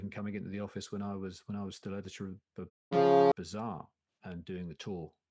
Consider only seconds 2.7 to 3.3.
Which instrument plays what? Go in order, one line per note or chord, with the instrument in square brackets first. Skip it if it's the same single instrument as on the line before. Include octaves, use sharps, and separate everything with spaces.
[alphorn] C#3 [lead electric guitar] F3